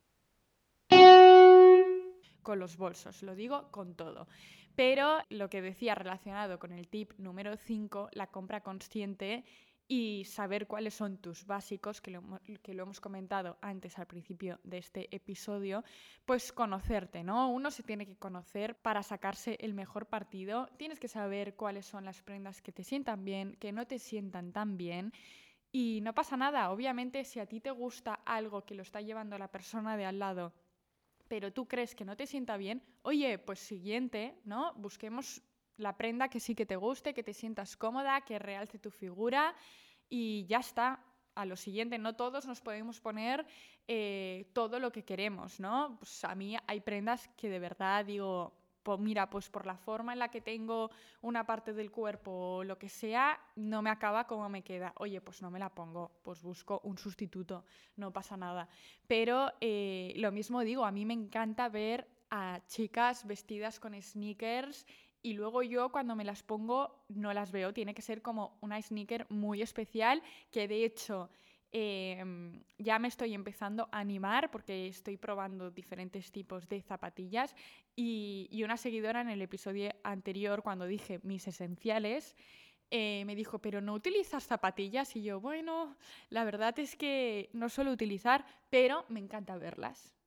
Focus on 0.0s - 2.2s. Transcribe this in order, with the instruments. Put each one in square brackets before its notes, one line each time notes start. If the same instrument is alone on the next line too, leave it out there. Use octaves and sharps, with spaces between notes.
[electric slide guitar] F#4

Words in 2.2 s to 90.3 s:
con los bolsos, lo digo con todo. Pero lo que decía relacionado con el tip número 5, la compra consciente y saber cuáles son tus básicos, que lo, que lo, hemos comentado antes al principio de este episodio, pues conocerte, ¿no? Uno se tiene que conocer para sacarse el mejor partido, tienes que saber cuáles son las prendas que te sientan bien, que no te sientan tan bien y no pasa nada, obviamente si a ti te gusta algo que lo está llevando la persona de al lado, pero tú crees que no te sienta bien, oye, pues siguiente, ¿no? Busquemos la prenda que sí que te guste, que te sientas cómoda, que realce tu figura y ya está. A lo siguiente, no todos nos podemos poner eh, todo lo que queremos, ¿no? Pues a mí hay prendas que de verdad digo, mira, pues por la forma en la que tengo una parte del cuerpo o lo que sea, no me acaba como me queda. Oye, pues no me la pongo, pues busco un sustituto, no pasa nada. Pero eh, lo mismo digo, a mí me encanta ver a chicas vestidas con sneakers y luego yo cuando me las pongo no las veo, tiene que ser como una sneaker muy especial que de hecho Em, ya me estoy empezando a animar porque estoy probando diferentes tipos de zapatillas y, una seguidora en el episodio anterior, cuando dije mis esenciales, eh, me dijo, pero no utilizas zapatillas y yo, bueno, la verdad es que no suelo utilizar, pero me encanta verlas,